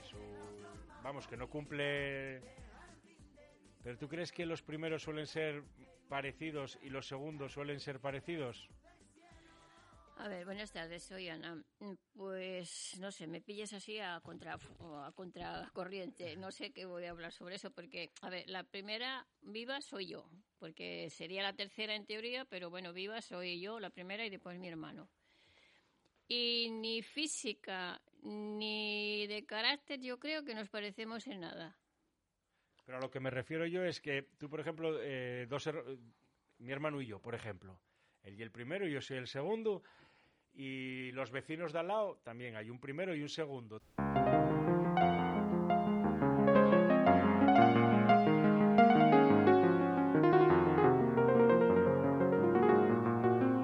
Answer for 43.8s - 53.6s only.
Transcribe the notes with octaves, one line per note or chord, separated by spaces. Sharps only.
C#2
C3 F5
D#5
D#3 F5
D#3
F3
F3
F#5
F2 F5
F2
G#3
F3
G#3 F5
G#3
D#2
C#3
G#3
C#5
G#3 C5
F3 C#5
C4 D#5
F#2 F5
G#3
C#4
F#5
F5
A#2 F#5
A#2
G#3
G#3 F5
D#3
G#3
G#3
A#3 F5
F#5
D#3
F5
C#4 G#4
G#2
C#4 F#4
F3
C#4
C#4
D#3
F4
D#3 F#4
F4
F2
D#3
G#4
C3 F#4
A#3
C3 A#4
C5
A#3 A#4
F3 C5
A#4
F#2
A#4
C#3 C5
C#3
F#3 C5
A#4
G#2
F4
A#3 F#4
G#4
G#2 F#4
A#2
A#2
A#2 F#4
C4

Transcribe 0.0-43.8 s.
Su, vamos, que no cumple... ¿Pero tú crees que los primeros suelen ser parecidos y los segundos suelen ser parecidos? A ver, buenas tardes, soy Ana. Pues no sé, me pilles así a contra a contracorriente. No sé qué voy a hablar sobre eso porque, a ver, la primera viva soy yo, porque sería la tercera en teoría, pero bueno, viva soy yo, la primera y después mi hermano. Y ni física ni de carácter yo creo que nos parecemos en nada. Pero a lo que me refiero yo es que tú, por ejemplo, eh, dos mi hermano y yo, por ejemplo, él y el primero, yo soy el segundo, y los vecinos de al lado también hay un primero y un segundo.